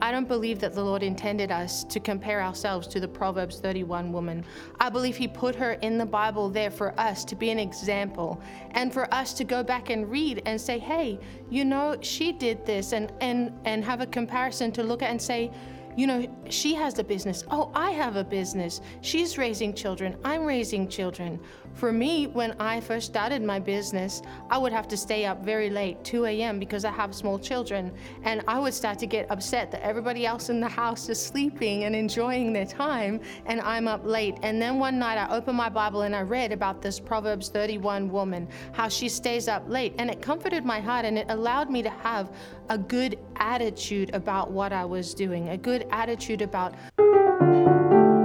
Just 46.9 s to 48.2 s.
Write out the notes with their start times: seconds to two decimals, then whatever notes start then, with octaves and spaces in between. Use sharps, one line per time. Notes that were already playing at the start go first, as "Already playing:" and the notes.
46.98 G#4
47.13 G4
47.27 F#4
47.40 D3 F4
47.66 D3 F#4
47.91 A3 G4